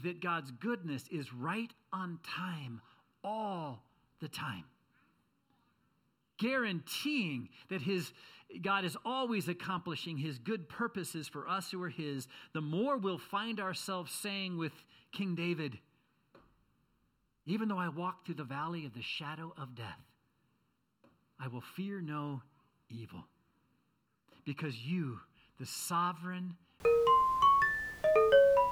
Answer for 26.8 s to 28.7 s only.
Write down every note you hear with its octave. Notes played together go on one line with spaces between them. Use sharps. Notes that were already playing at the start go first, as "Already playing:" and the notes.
A#4
C6
C#6
A6
D#5
A4
C#5
B5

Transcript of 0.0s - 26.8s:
that God's goodness is right on time all the time, guaranteeing that his God is always accomplishing his good purposes for us who are his, the more we'll find ourselves saying with King David, even though I walk through the valley of the shadow of death, I will fear no evil. Because you, the sovereign,